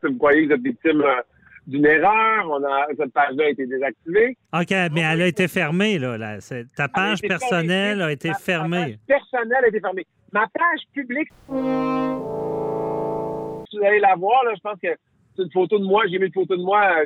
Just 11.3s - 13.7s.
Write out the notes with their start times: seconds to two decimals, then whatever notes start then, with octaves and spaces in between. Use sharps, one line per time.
11.50 D#3 C4
12.17 A2 C#3 E3 G3 G#4 A4